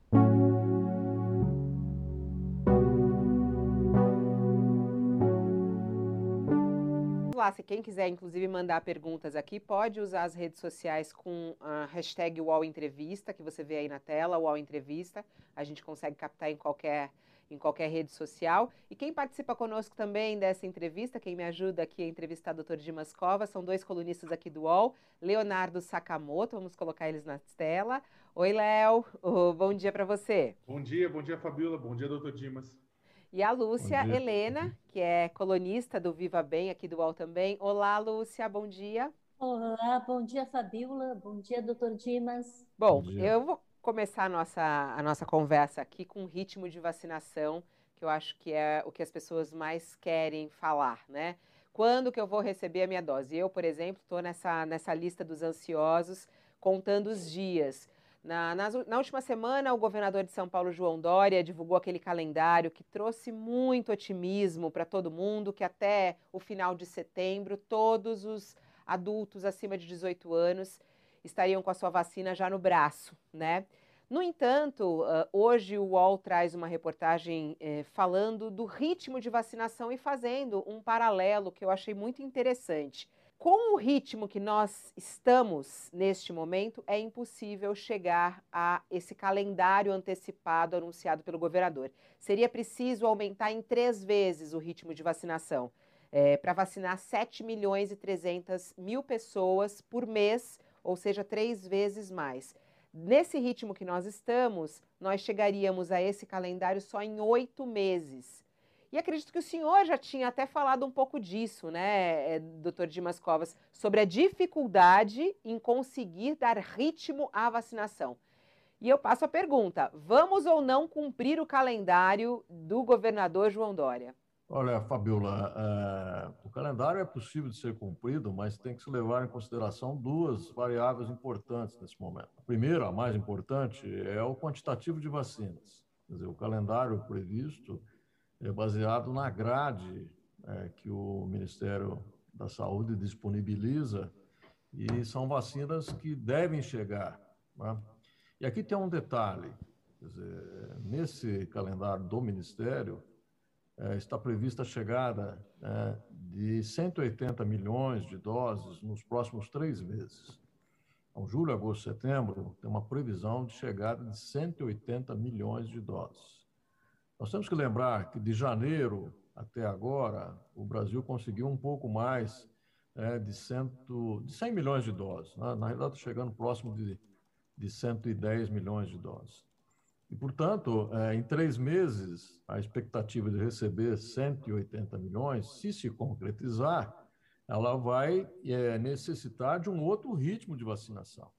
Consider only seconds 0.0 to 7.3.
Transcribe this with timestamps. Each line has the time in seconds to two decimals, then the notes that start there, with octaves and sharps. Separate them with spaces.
0.13 A2 F#3 C#4 F#4
1.40 C#2 C#3 F#3
2.67 C#2 B2 G3 B3 F#4
3.94 B2 G3 B3 F#4
5.20 A2 F#3 A3 C#4 F#4
6.48 D3 G3 D4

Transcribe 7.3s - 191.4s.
lá. Se quem quiser, inclusive, mandar perguntas aqui, pode usar as redes sociais com a hashtag UOL Entrevista, que você vê aí na tela, UOL Entrevista. A gente consegue captar em qualquer em qualquer rede social. E quem participa conosco também dessa entrevista, quem me ajuda aqui a entrevistar o Dr. Dimas Cova, são dois colunistas aqui do UOL, Leonardo Sakamoto, vamos colocar eles na tela. Oi, Léo, oh, bom dia para você. Bom dia, bom dia, Fabiola, bom dia, doutor Dimas. E a Lúcia Helena, que é colunista do Viva Bem, aqui do UOL também. Olá, Lúcia, bom dia. Olá, bom dia, Fabiola. Bom dia, doutor Dimas. Bom, bom eu vou começar a nossa, a nossa conversa aqui com o ritmo de vacinação, que eu acho que é o que as pessoas mais querem falar, né? Quando que eu vou receber a minha dose? Eu, por exemplo, estou nessa, nessa lista dos ansiosos, contando os dias. Na, na, na, última semana, o governador de São Paulo, João Dória, divulgou aquele calendário que trouxe muito otimismo para todo mundo, que até o final de setembro, todos os adultos acima de 18 anos estariam com a sua vacina já no braço, né? No entanto, hoje o UOL traz uma reportagem eh, falando do ritmo de vacinação e fazendo um paralelo que eu achei muito interessante. Com o ritmo que nós estamos neste momento, é impossível chegar a esse calendário antecipado anunciado pelo governador. Seria preciso aumentar em três vezes o ritmo de vacinação, é, para vacinar 7 milhões e 300 mil pessoas por mês ou seja, três vezes mais. Nesse ritmo que nós estamos, nós chegaríamos a esse calendário só em oito meses. E acredito que o senhor já tinha até falado um pouco disso, né, eh, doutor Dimas Covas, sobre a dificuldade em conseguir dar ritmo à vacinação. E eu passo a pergunta: vamos ou não cumprir o calendário do governador João Dória? Olha, Fabiola, é, o calendário é possível de ser cumprido, mas tem que se levar em consideração duas variáveis importantes nesse momento. A primeira, a mais importante, é o quantitativo de vacinas. Quer dizer, o calendário previsto é baseado na grade é, que o Ministério da Saúde disponibiliza e são vacinas que devem chegar. Né? E aqui tem um detalhe: dizer, nesse calendário do Ministério, está prevista a chegada é, de 180 milhões de doses nos próximos três meses. Então, julho, agosto, setembro, tem uma previsão de chegada de 180 milhões de doses. Nós temos que lembrar que de janeiro até agora, o Brasil conseguiu um pouco mais é, de, cento, de 100 milhões de doses. Né? Na realidade, chegando próximo de, de 110 milhões de doses. E, portanto, é, em três meses, a expectativa de receber 180 milhões, se se concretizar, ela vai é, necessitar de um outro ritmo de vacinação.